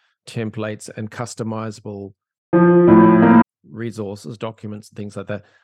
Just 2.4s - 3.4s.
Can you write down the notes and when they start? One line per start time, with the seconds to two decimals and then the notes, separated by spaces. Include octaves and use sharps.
2.53 F3
2.88 A2
3.22 A#3